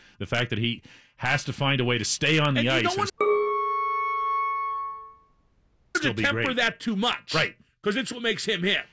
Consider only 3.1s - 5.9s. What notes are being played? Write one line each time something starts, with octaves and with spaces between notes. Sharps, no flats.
G#4 A4 C#6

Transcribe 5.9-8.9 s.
him to be temper that too much. Right. Because it's what makes him him.